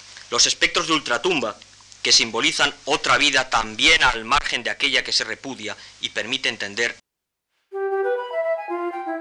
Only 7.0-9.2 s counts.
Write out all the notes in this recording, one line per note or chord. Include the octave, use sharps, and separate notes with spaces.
G4
G4
B4
B5
E5
E5
G#5
F4
G5
E4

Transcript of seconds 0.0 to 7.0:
los espectros de ultratumba, que simbolizan otra vida también al margen de aquella que se repudia y permite entender